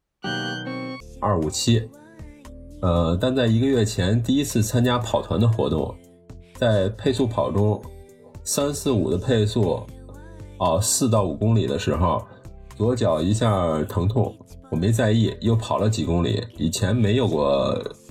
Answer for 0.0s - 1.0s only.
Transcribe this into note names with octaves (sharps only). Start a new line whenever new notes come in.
B2 D#3 F#3 A#3 G4 F#6 G6
C4 C#6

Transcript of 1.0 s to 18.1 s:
二五七。呃，但在一个月前第一次参加跑团的活动，在配速跑中，三四五的配速，哦，四到五公里的时候。左脚一下疼痛，我没在意，又跑了几公里，以前没有过，